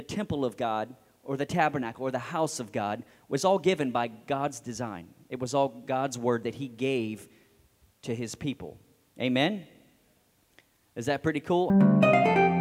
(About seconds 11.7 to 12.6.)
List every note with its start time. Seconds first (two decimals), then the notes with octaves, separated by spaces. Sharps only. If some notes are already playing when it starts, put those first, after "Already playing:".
Already playing: G3
11.80 D2
12.02 C3 D#5
12.13 F5
12.25 F2 A4
12.36 G4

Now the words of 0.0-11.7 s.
temple of God or the tabernacle or the house of God was all given by God's design. It was all God's word that He gave to His people. Amen? Is that pretty cool?